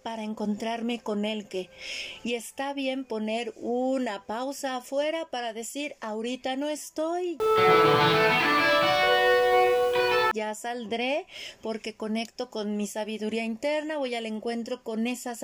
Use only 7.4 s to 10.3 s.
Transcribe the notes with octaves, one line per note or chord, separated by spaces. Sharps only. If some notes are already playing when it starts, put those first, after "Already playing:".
Already playing: A4
F#3
E3
D3
D3
E3
A3
B3
E4
D4
E4 D5
F#4
B4
B4
F#4 B4
A4